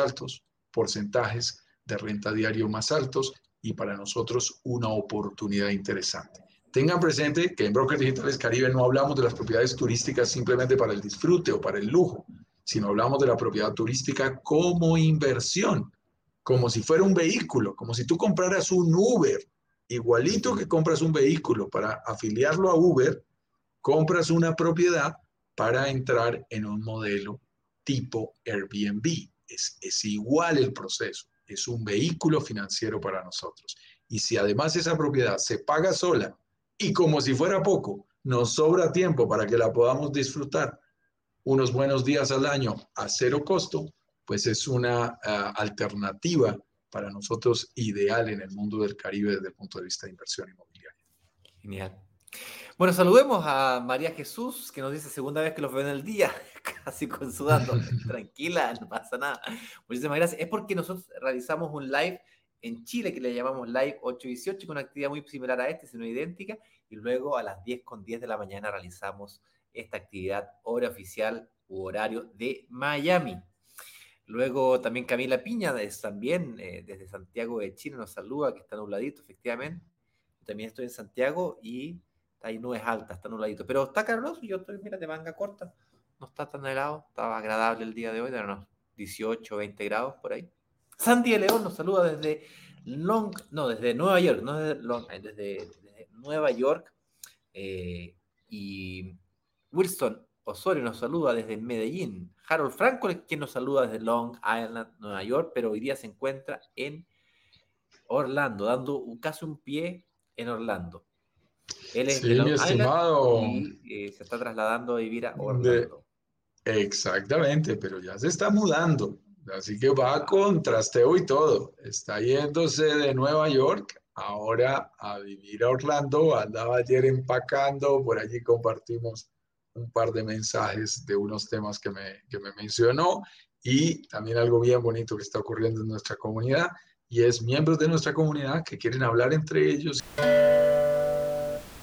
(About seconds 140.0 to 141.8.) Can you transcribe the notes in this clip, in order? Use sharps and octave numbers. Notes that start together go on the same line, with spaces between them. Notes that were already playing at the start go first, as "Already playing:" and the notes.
D3 B3